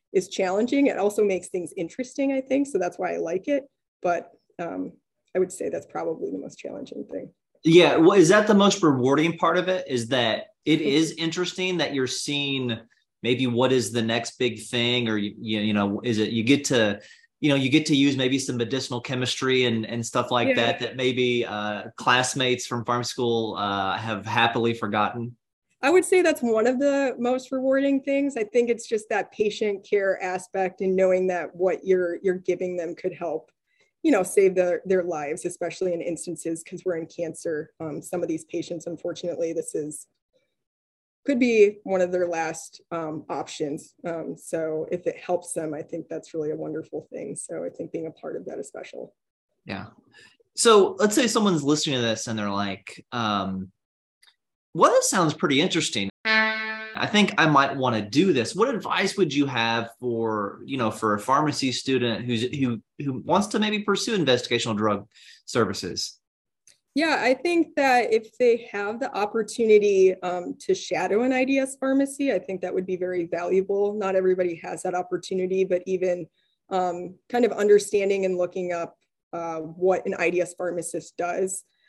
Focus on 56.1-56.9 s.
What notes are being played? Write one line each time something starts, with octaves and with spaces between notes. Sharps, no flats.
A3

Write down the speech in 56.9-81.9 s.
I think I might want to do this. What advice would you have for, you know, for a pharmacy student who's who who wants to maybe pursue investigational drug services? Yeah, I think that if they have the opportunity um, to shadow an IDS pharmacy, I think that would be very valuable. Not everybody has that opportunity, but even um, kind of understanding and looking up uh, what an IDS pharmacist does.